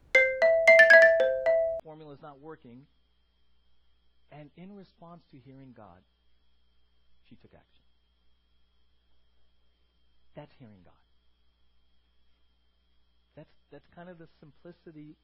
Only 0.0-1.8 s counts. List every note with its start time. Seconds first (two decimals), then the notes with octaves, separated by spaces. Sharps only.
0.15 C5 C7
0.42 E5
0.68 E5 C7
0.79 A6
0.90 E5 G#6
1.02 A6
1.20 C5
1.46 E5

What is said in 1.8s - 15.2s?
formula is not working. And in response to hearing God, she took action. That's hearing God that's that's kind of the simplicity